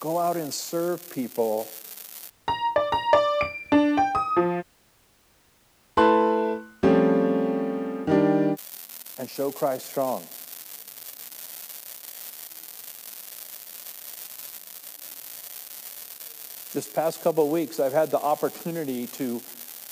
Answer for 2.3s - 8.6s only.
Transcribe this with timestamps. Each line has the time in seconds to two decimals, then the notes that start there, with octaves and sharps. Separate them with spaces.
2.48 A#5
2.76 D5
2.92 A#5
3.13 D5
3.41 D7
3.72 D4
3.97 G5
4.15 D#6
4.37 F3
5.97 A3 E4 B4 A5 C6 F#6
6.83 F3 G3 A3 C4 C#4
8.07 D#3 G3 D4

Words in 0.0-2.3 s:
Go out and serve people